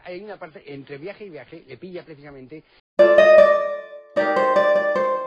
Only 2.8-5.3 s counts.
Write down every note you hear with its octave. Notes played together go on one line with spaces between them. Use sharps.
F4 A4 D5
D#5
D5
D#4 G4 A#4 D5
C5
D5
D5
C5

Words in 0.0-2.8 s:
Hay una parte, entre viaje y viaje, le pilla precisamente,